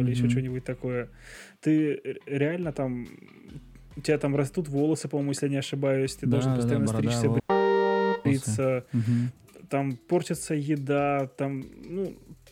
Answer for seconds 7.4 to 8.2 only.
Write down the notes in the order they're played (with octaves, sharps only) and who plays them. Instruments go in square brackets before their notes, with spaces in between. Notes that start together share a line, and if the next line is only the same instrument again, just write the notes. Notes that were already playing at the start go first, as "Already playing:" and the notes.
[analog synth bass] G3 [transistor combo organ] A#4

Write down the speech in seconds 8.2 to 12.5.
бриться, Мгм. Там портится еда, там, ну,